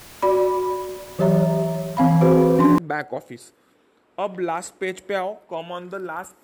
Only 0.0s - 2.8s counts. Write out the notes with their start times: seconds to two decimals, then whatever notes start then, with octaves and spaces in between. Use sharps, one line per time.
0.22 F#4 D5 B5
1.19 E3 F#3 G4 C#5 E5 A#5
1.97 E3 C4 F5 B5
2.21 F#4 G#4 B4 C5
2.58 F3 C#4 D4 C6